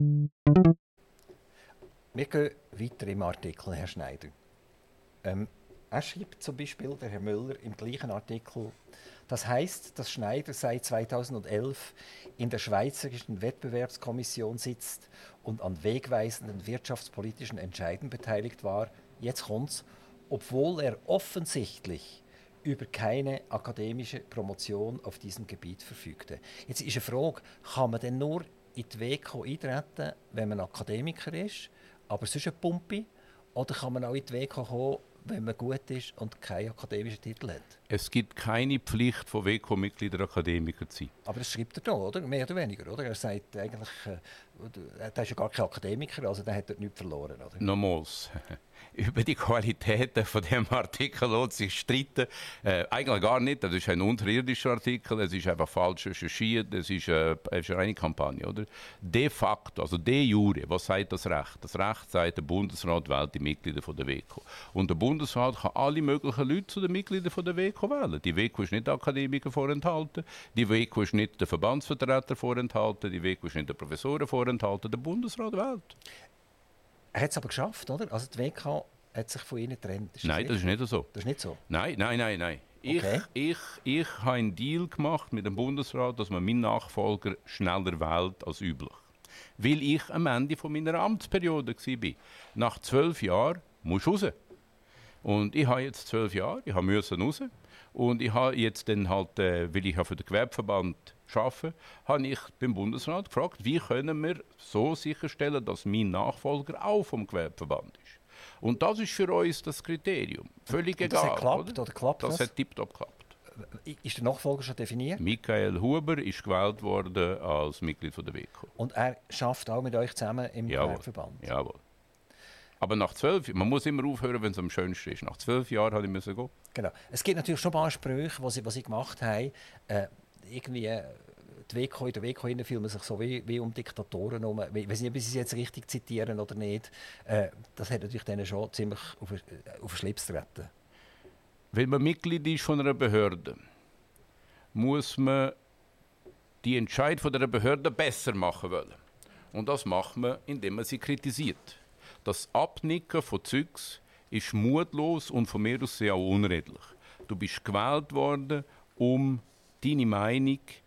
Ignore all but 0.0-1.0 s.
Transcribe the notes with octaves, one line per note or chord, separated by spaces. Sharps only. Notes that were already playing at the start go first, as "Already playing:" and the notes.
Already playing: D3
D3
F#3
E3